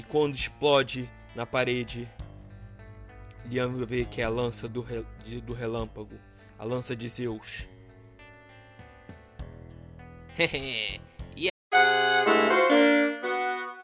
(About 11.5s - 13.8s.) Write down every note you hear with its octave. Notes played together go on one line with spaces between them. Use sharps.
C3 G#4 F#5
G2 G#3 A3 E4
F4 F#4 C5
A#3 D4
B3 F#4